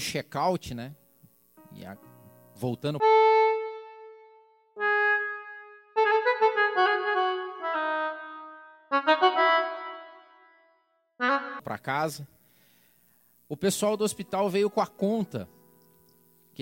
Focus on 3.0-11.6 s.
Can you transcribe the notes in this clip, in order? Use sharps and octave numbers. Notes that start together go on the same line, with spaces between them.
A4
G#4
A4
G#4
A4
B4
A4
G#4
F#4
G#4
G#4
F#4
E4
D#4
C#4
D#4
F#4
E4
B3
C#4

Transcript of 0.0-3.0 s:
check-out, né? E a, voltando